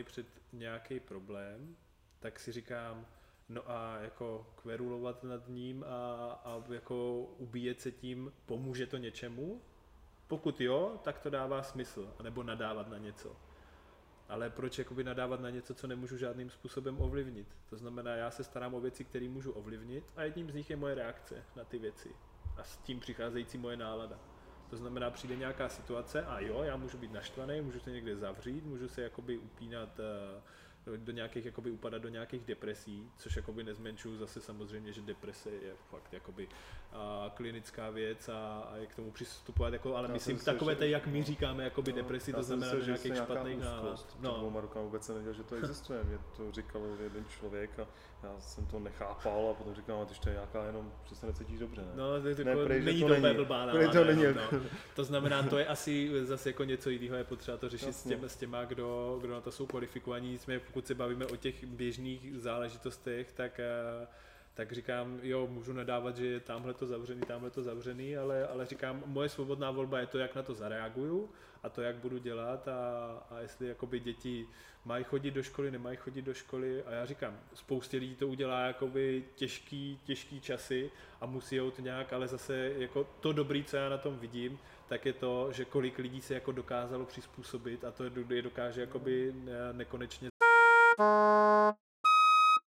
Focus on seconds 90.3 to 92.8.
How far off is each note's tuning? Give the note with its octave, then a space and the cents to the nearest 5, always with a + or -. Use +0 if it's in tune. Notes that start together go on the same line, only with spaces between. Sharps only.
A#4 +5
G#3 +25
D#6 +25